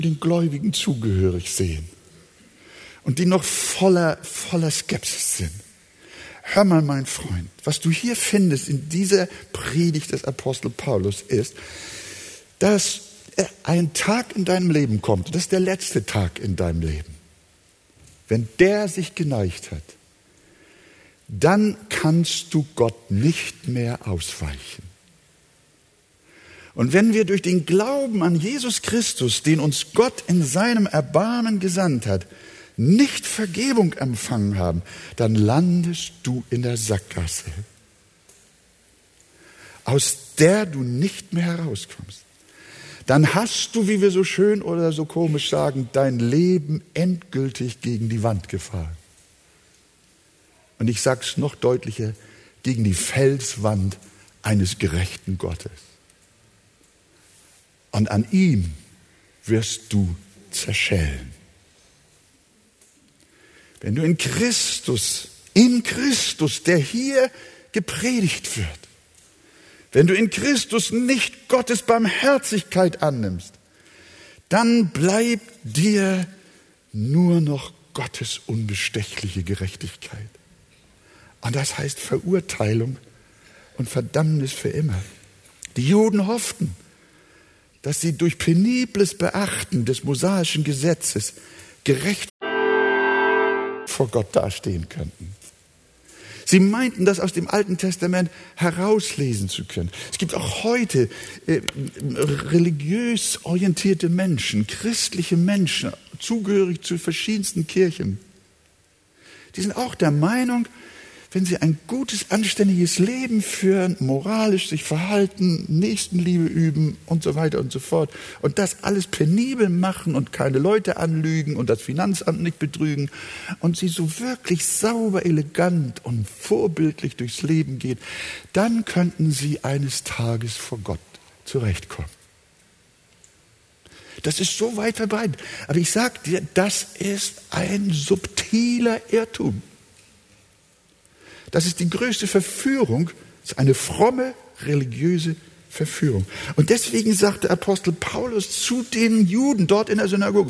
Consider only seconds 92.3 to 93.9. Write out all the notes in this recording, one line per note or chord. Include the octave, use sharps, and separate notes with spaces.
F2 A2 A3 G4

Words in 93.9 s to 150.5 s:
vor Gott dastehen könnten. Sie meinten, das aus dem Alten Testament herauslesen zu können. Es gibt auch heute äh, religiös orientierte Menschen, christliche Menschen, zugehörig zu verschiedensten Kirchen. Die sind auch der Meinung, wenn sie ein gutes, anständiges Leben führen, moralisch sich verhalten, Nächstenliebe üben und so weiter und so fort und das alles penibel machen und keine Leute anlügen und das Finanzamt nicht betrügen und sie so wirklich sauber, elegant und vorbildlich durchs Leben gehen, dann könnten sie eines Tages vor Gott zurechtkommen. Das ist so weit verbreitet. Aber ich sage dir, das ist ein subtiler Irrtum. Das ist die größte Verführung, das ist eine fromme religiöse Verführung. Und deswegen sagt der Apostel Paulus zu den Juden dort in der Synagoge,